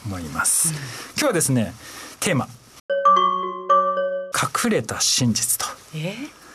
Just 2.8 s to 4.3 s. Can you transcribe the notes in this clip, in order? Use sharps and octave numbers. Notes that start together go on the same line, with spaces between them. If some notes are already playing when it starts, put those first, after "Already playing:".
C#5
D6
F#4 C#6
F#4
C#5 D6
C#5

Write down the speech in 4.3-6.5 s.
隠れた真実と、えー？